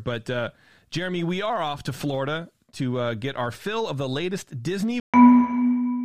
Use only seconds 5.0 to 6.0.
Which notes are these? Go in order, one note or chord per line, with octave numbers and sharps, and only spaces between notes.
B3